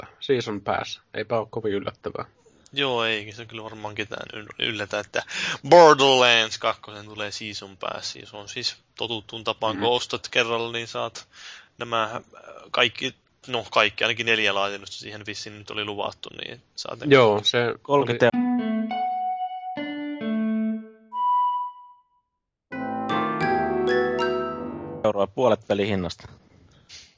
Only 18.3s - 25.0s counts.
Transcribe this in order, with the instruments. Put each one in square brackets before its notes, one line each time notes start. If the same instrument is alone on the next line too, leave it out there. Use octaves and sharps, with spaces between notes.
[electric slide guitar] B3
A3
F#5
D4
A3
[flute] B5
[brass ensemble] A1 C4 [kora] B4
[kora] D#3 A3 F4 [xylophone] D6
[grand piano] E2 [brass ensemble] F#4 E5 [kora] G4 [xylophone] G5 G#6
[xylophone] B4 G#6 A6
A#5 E6 G6
[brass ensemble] G1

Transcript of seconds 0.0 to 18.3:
Season Pass. Eipä ole kovin yllättävää. Joo, ei se kyllä varmaan ketään yllätä, että Borderlands 2 tulee season pass. Se on siis totuttuun tapaan, mm-hmm. kun ostat kerralla, niin saat nämä äh, kaikki, no kaikki, ainakin neljä laajennusta siihen vissiin nyt oli luvattu. Niin saat Joo, se 30 oli...